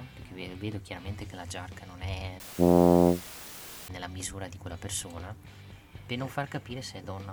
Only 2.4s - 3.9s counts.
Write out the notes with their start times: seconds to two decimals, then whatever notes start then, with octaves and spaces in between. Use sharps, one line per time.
2.59 F2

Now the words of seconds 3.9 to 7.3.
nella misura di quella persona, per non far capire se è donna